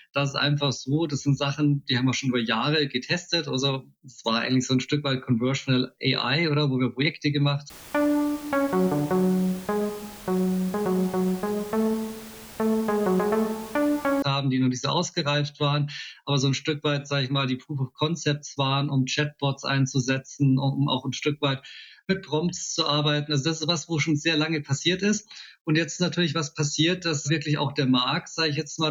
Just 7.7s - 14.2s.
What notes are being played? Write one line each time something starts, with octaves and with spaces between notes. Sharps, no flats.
D4
C#4
F#3
D3
F#3
G#3
F#3
G#3
F#3
F#3
G#3
A3
A3
G#3
F#3
G#3
A3
D4
C#4